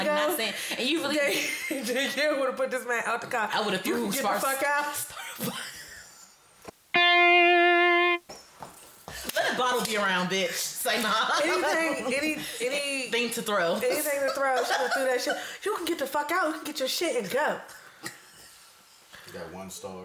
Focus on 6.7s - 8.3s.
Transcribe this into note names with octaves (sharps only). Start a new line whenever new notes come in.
F4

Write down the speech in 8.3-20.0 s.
Let the bottle be around, bitch. Say nah. Anything, any, any, Thing to throw. anything to throw, she threw that shit. You can get the fuck out. You can get your shit and go. You got one star.